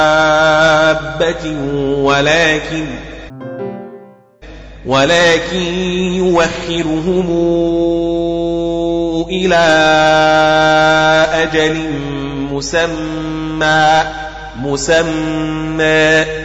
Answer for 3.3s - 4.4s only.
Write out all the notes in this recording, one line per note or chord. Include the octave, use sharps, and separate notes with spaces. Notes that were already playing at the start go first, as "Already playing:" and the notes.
Already playing: C3
A#2 C5
G3